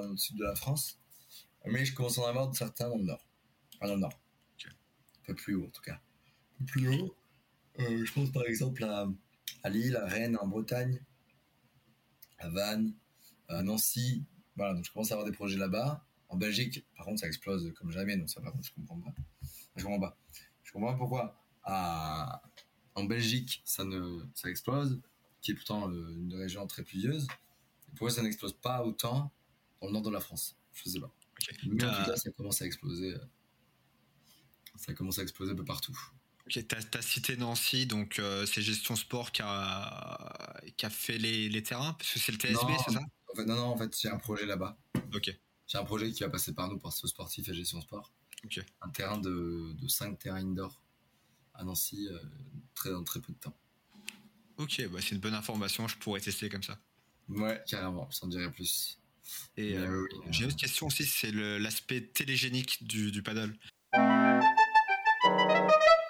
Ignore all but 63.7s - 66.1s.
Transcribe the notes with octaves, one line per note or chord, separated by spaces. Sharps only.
B2 A3 C4 G5
B5
G5
A5
A5
A5
G5
A5
E2 D#3 F#3 B5
B5
D#5
E5
D#5
D#5
E5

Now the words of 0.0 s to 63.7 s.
le sud de la France. Mais je commence à en avoir certains dans le nord. Enfin, dans le nord. Un peu plus haut, en tout cas. Un peu plus haut. Euh, je pense par exemple à, à, Lille, à Rennes, en Bretagne, à Vannes, à Nancy. Voilà, donc je commence à avoir des projets là-bas. En Belgique, par contre, ça explose comme jamais. Donc ça, par contre, je comprends pas. Je comprends pas. Je comprends pas pourquoi. À, en Belgique, ça, ne, ça explose, qui est pourtant euh, une région très pluvieuse. pourquoi ça n'explose pas autant dans le nord de la France Je sais pas. Mais en tout cas, ça commence à exploser. Euh, ça commence à exploser un peu partout. Ok, tu as, cité Nancy, donc euh, c'est Gestion Sport qui a, qui a fait les, les terrains, parce que c'est le TSB, c'est ça? en fait, Non, non, en fait, j'ai un projet là-bas. Ok. J'ai un projet qui va passer par nous, par ce sportif et Gestion Sport. Un terrain de, de 5 terrains indoor à Nancy très, dans très peu de temps. Ok, bah c'est une bonne information, je pourrais tester comme ça. Ouais, carrément, ça en dirait plus. Et j'ai une autre question aussi, c'est l'aspect télégénique du, du paddle.